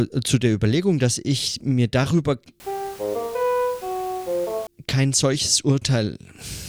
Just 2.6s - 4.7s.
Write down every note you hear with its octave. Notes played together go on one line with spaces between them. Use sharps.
G4
G#2
A#3
B4
F#4
F3
A3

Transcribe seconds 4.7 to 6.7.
kein solches Urteil